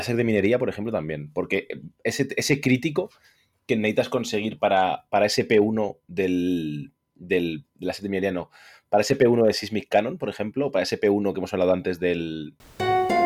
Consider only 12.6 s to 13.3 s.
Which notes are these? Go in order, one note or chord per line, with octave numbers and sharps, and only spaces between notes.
F#4 F#5
F4 F5